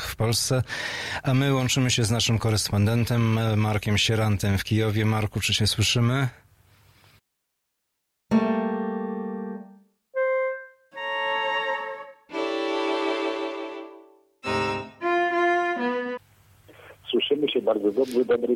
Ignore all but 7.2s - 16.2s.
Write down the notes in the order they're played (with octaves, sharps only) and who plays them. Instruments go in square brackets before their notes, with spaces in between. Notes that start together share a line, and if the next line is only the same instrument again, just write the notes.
[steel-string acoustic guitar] G3 A3 A#3
[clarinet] C5
[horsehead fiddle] A4 C#5 [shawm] A#5
[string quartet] D4 E4 G4 A4 C#5
D2 G#2 C3 D#4 E6
[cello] F4
F4
B3